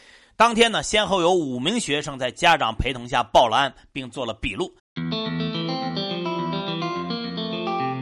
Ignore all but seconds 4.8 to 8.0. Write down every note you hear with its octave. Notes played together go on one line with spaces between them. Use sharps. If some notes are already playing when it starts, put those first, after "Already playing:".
E2
A3
E2
A3
E3
C4
E2
G3
F3
E4
E2
G3
E3
F4
F2
A#3
F2
A3
F3
G4
C3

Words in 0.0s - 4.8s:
当天呢，先后有五名学生在家长陪同下报了案，并做了笔录。